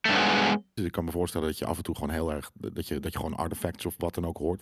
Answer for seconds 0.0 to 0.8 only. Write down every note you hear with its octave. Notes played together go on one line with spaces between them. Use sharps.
G2 F#3 G#3 A3 B3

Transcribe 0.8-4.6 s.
Dus ik kan me voorstellen dat je af en toe gewoon heel erg... Dat je, dat je gewoon artifacts of wat dan ook hoort.